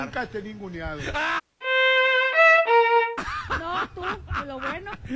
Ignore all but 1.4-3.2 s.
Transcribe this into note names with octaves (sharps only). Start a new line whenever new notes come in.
C5
E5
A#4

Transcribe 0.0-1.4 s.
nunca te he ninguneado.